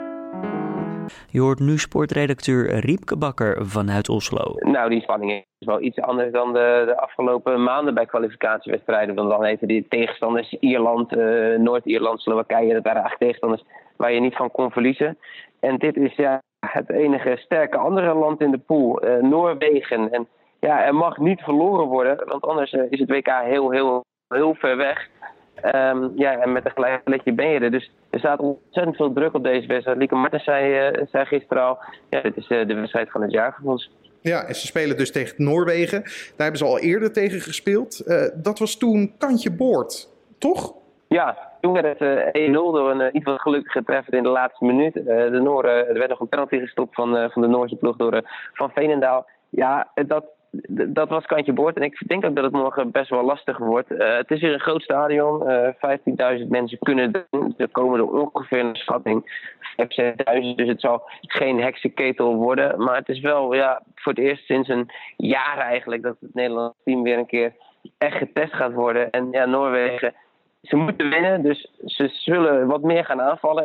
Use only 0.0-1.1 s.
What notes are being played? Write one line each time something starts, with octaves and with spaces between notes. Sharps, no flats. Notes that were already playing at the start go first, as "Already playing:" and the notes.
Already playing: C#4 E4
F#3
G#3
D#3 F#3
F#3
E3 G#3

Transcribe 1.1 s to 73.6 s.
Je hoort nu sportredacteur Riepke Bakker vanuit Oslo. Nou, die spanning is wel iets anders dan de, de afgelopen maanden bij kwalificatiewedstrijden. Want dan even die tegenstanders Ierland, uh, Noord-Ierland, Slowakije. Dat waren eigenlijk tegenstanders waar je niet van kon verliezen. En dit is ja, het enige sterke andere land in de pool, uh, Noorwegen. En ja, er mag niet verloren worden, want anders uh, is het WK heel, heel, heel ver weg. Um, ja, en met een gelijk ben je er. Dus er staat ontzettend veel druk op deze wedstrijd. Lieke Martens zei, zei gisteren al, ja, dit is de wedstrijd van het jaar voor. Ja, en ze spelen dus tegen Noorwegen. Daar hebben ze al eerder tegen gespeeld. dat was toen kantje boord, toch? Ja, toen werd het 1-0 door een uh, iets wat gelukkige treffer in de laatste minuut. De Nooren, er werd nog een penalty gestopt van, van de Noorse ploeg door Van Veenendaal. Ja, dat, dat was kantje boord. En ik denk ook dat het morgen best wel lastig wordt. het is hier een groot stadion. 15.000 mensen kunnen. Er komen er ongeveer een schatting 5.000. Dus het zal geen heksenketel worden. Maar het is wel ja, voor het eerst sinds een jaar eigenlijk dat het Nederlandse team weer een keer echt getest gaat worden. En ja, Noorwegen ze moeten winnen, dus ze zullen wat meer gaan aanvallen.